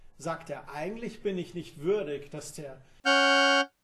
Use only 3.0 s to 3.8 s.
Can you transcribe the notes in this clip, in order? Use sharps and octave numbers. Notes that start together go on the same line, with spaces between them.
C#4 F#5 F6 G6